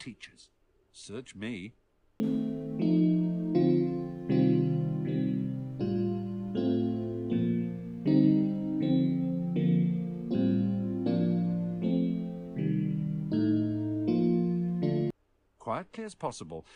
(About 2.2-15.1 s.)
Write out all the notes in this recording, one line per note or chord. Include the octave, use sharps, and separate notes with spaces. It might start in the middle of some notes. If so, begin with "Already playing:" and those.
Already playing: D#3 A3 C4
F3 A3 D#4
D3 F3 C4 F4
C3 D#3 G3 C4 F4
C3 D#3 G3 C4
A2 G3 D4 F4
A2 A3 C4 F4
A#2 F3 A#3
D3 G3 C4 D#4
D3 F3 C4
D3 F3 A#3
A2 G3 C4 F4
A2 F3 A#3 D4 F4
F3 A3 C4
C3 D#3 G3
A2 A3 D#4
F3 A#3 F4
D3 A3 D4 F4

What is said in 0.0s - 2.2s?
teachers? Search me.